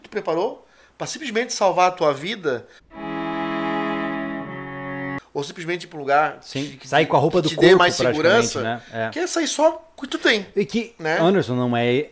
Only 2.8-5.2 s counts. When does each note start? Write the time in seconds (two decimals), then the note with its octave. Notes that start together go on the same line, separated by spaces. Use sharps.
2.93 E3 G#3 C#4 E4 G#4
4.46 C#3 F#3 C#4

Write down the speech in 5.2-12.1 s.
ou simplesmente ir pra um lugar Sim, que- sair com a roupa do te corpo, dê mais segurança, né? É. que é sair só o que tu tem. E que, Né? Anderson, não é,